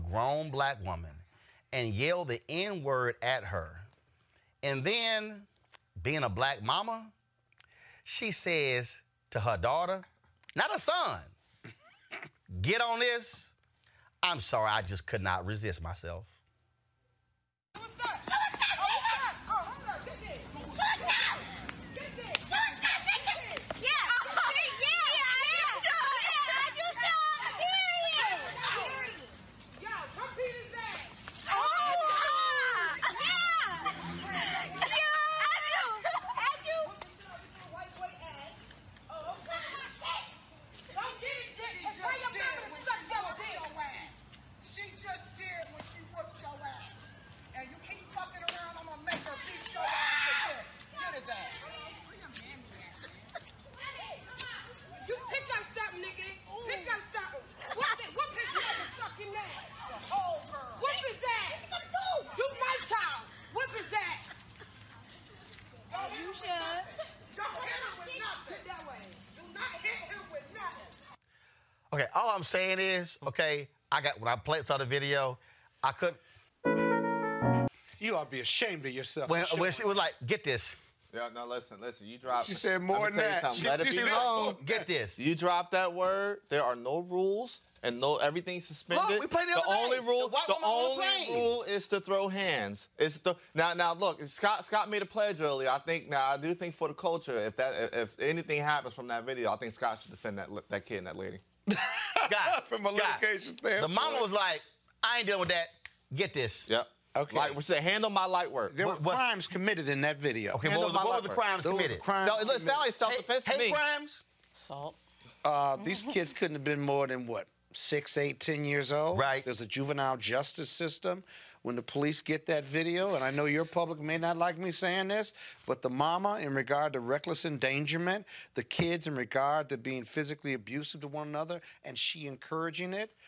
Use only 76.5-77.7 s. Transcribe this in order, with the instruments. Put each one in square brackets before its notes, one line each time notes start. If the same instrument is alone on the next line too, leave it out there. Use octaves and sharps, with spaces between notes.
[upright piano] E3 A3 C#4 [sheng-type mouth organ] B4
[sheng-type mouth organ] B4
A#4
A#4
A4
[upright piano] B2 F#3 A#3 C#4 [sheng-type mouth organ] A#4